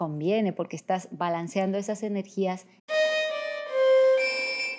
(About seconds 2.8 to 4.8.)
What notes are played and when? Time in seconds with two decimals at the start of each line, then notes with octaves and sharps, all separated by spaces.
2.90 D#5
3.30 D5
3.70 C5
4.21 D7 E7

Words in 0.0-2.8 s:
conviene porque estás balanceando esas energías